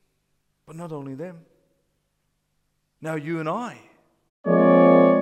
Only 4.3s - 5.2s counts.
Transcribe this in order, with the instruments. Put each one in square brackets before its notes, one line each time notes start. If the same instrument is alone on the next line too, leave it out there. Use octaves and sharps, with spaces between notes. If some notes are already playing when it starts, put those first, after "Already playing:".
[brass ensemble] F3 G#3 A#3 C4 C#5 D5